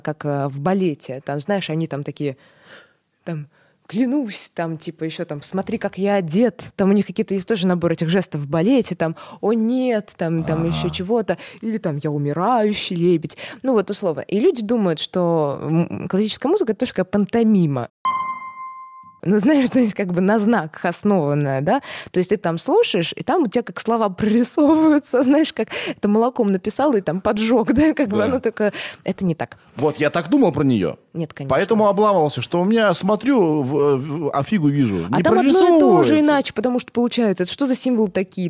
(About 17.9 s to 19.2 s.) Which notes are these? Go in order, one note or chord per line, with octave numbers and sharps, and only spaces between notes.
C6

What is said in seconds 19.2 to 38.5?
Ну, знаешь, то есть как бы на знаках основанная, да? То есть ты там слушаешь, и там у тебя как слова прорисовываются, знаешь, как это молоком написал и там поджег, да? Как бы Да. оно такое... Это не так. Вот, я так думал про нее. Нет, конечно. Поэтому обламывался, что у меня смотрю, а фигу вижу. А там одно и то же иначе, потому что получается, это что за символы такие?